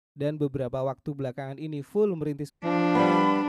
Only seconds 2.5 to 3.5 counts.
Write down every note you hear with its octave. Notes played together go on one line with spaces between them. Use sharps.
F3 D4
G3 B3 B5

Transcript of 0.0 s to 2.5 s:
dan beberapa waktu belakangan ini full merintis